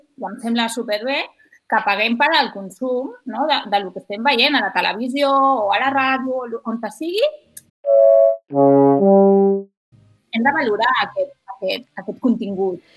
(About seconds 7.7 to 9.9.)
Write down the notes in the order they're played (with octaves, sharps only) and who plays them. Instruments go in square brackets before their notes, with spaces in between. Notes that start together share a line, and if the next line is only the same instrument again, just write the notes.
[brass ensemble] C#5 E5
C#3
G3